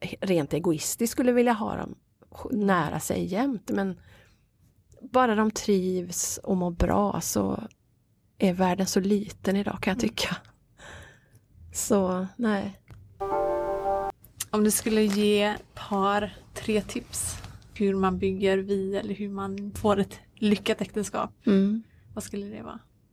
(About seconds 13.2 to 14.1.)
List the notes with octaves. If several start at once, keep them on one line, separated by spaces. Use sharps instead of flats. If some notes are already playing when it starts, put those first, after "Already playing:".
Already playing: G3 G4
D4 F4 A4
F4
G3
G3